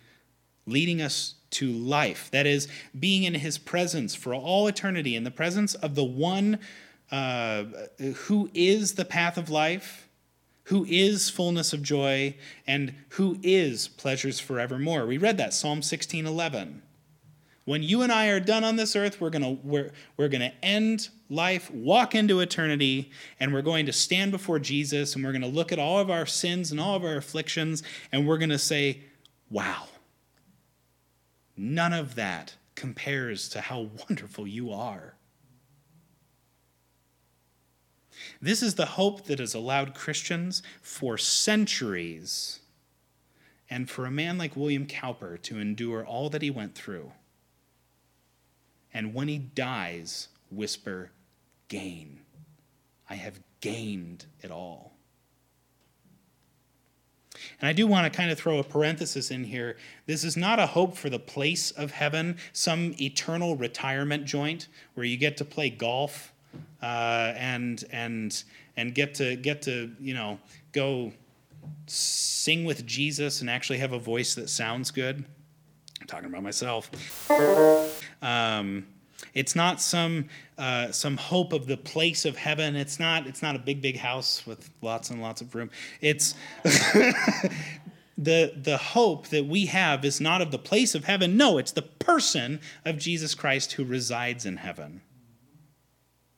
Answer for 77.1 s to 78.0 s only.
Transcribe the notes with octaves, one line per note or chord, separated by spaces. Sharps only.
D4
D3
G3
D#3